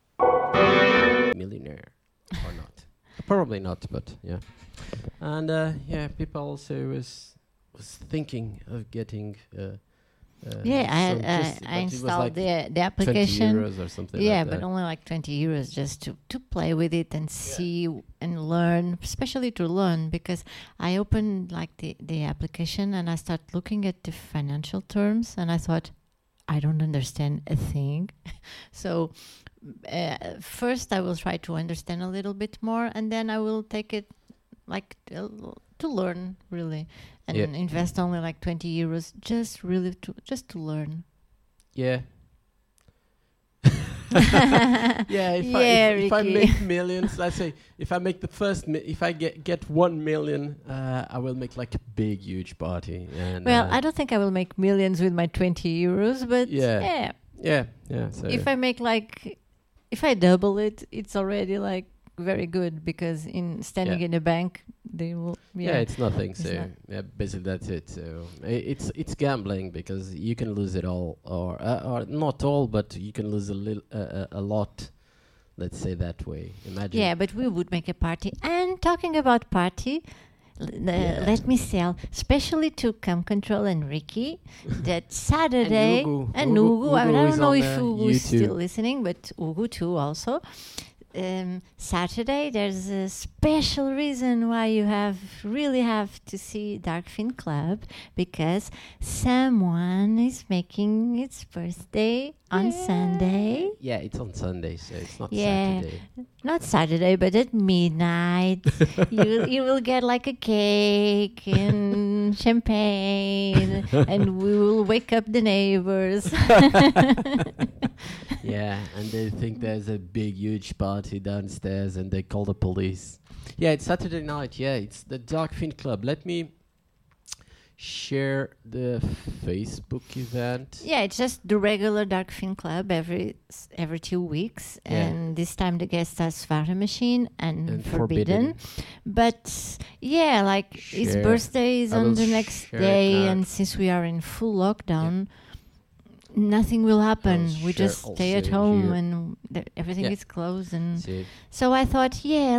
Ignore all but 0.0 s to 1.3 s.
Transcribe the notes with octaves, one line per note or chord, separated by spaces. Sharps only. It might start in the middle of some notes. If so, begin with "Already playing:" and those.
B4 F#5 C#6
G3 B3 C4 F#4 A4 D6
A#3 A6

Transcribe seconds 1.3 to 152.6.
millionaire or not. Probably not, but yeah. And uh, yeah, people also was was thinking of getting. Uh, uh, Yeah, I, just- I, I installed like the the application. euros or something Yeah, like but that. only like 20 euros just to, to play with it and see and learn, especially to learn because I opened like the, the application and I start looking at the financial terms and I thought, I don't understand a thing. so uh, first I will try to understand a little bit more and then I will take it like uh, to learn really and Yeah. invest only like 20 euros just really to just to learn. Yeah. Yeah, if, Yeah, I, if, if I make millions, let's say if I make the first, mi- if I get get one million, uh, I will make like a big, huge party. And well, uh, I don't think I will make millions with my 20 euros, but Yeah. yeah. yeah, yeah. So If I make like, if I double it, it's already like very good because in standing Yeah. in a bank, they will. yeah. Yeah, it's nothing. It's So not- yeah, basically that's it. So it's it's gambling because you can lose it all, or uh, or not all, but you can lose a little, uh, a, lot. Let's say that way. Imagine. Yeah, but we would make a party. And talking about party, l- uh, Yeah. let me sell, especially to Come Control and Ricky, that Saturday. and Ugu. And Ugu- Ugu, I, Ugu don't know if Ugu is still listening, but Ugu too also. Um, Saturday, there's a special reason why you have really have to see Darkfin Club because someone is making its birthday on Sunday. Yeah, it's on Sunday, so it's not Yeah. Saturday. Not Saturday, but at midnight, you you will get like a cake and champagne, and we will wake up the neighbors. yeah, and they think there's a big, huge party downstairs, and they call the police. Yeah, it's Saturday night. Yeah, it's the Dark Fin Club. Let me share the Facebook event. yeah, it's just the regular Dark Fin Club every every two weeks, Yeah. and this time the guest are Svara Machine and, And Forbidden. But yeah, like his birthday is I on the next day, and since we are in full lockdown, nothing will happen. We share just stay at home, here. and th- everything Yeah. is closed. And See, so I thought, yeah,